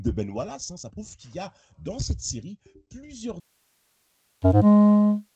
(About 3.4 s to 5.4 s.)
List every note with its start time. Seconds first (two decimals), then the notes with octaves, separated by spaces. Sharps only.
4.44 F#2
4.53 G#2
4.62 G#3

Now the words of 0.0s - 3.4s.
de Ben Wallace. Hein. ça prouve qu'il y a dans cette série plusieurs